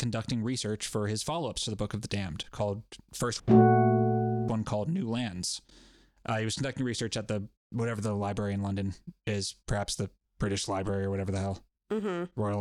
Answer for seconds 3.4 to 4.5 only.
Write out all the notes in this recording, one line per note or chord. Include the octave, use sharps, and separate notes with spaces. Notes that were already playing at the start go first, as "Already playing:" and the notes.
A#2 A3 F#4